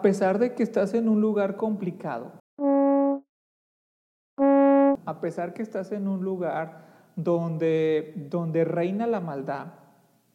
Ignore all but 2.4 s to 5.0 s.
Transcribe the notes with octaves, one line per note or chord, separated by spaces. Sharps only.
C#4
C#4